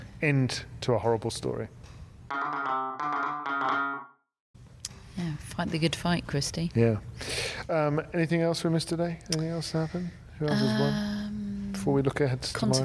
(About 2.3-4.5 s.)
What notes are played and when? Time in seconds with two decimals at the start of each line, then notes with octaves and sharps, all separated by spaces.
2.31 C#3
2.41 D3
2.53 C#3
2.66 C3
3.00 D3
3.13 C#3
3.23 D3
3.46 C#3
3.61 C3
3.69 C#3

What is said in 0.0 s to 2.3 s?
end to a horrible story.